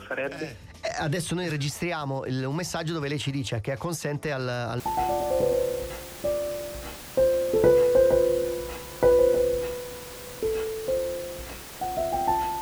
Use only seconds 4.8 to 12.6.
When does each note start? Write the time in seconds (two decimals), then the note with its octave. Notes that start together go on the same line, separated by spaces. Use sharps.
4.86 A5
4.97 F#5
5.09 D5
5.20 D5
5.30 C5
5.40 B4
5.52 C5
6.24 D5
7.17 C5
7.53 A4
7.64 B4
7.95 C5
8.10 B4
9.03 B4
9.19 C5
9.34 B4
10.42 A4
10.88 C5
11.81 F#5
11.97 E5
12.12 G5
12.27 A5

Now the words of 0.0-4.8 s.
sarebbe? Eh, adesso noi registriamo il- un messaggio dove lei ci dice che acconsente al, al